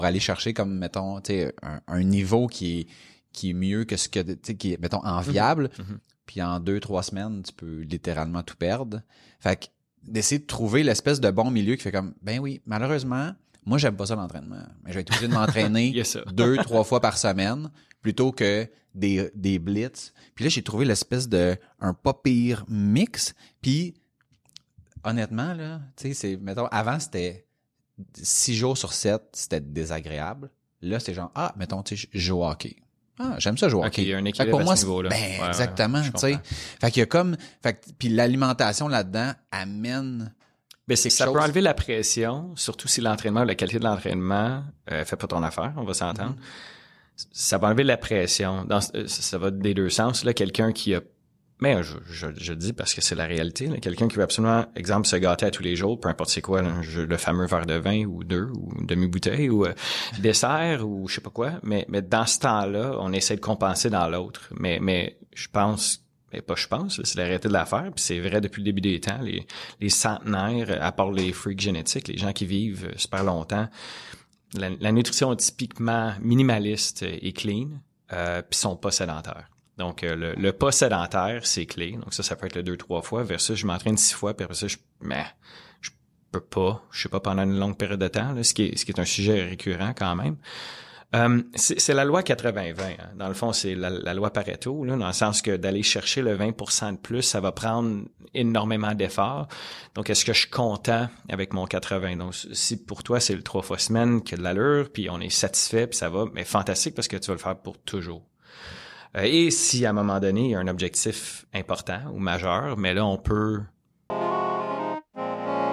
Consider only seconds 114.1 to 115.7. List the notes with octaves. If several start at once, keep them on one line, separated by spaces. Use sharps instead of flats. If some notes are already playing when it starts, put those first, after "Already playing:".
Already playing: C3 F3 G#3
F4
F#4
F4
C#4
D#4
A#2 F3 G#3 C4
C4
C#4